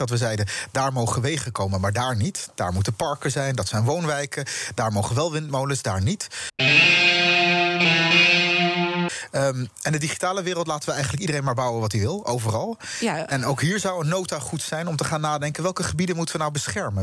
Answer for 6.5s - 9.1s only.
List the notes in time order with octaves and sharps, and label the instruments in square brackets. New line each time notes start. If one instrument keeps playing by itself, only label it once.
[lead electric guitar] C3
D3
E3
F3
F3
E3
F3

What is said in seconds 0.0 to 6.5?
Dat we zeiden, daar mogen wegen komen, maar daar niet. Daar moeten parken zijn, dat zijn woonwijken. Daar mogen wel windmolens, daar niet.